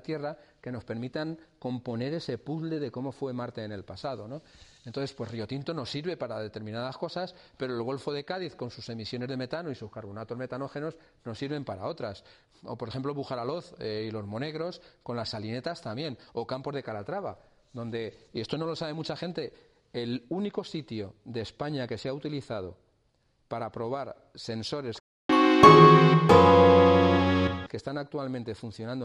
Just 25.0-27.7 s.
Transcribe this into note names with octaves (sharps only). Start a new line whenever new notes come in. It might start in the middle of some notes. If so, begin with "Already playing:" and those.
C4 D#4 F#4 C#6
D#3 E3 F4 G#4 C#6
F#2 F3 C#4 A#4 B4 G#5 D#6